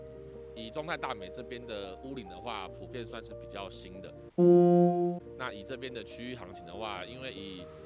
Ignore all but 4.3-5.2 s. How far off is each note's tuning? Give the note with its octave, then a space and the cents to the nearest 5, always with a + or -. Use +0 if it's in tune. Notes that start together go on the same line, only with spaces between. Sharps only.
F3 +5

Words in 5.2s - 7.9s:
那以这边的区域行情的话，因为以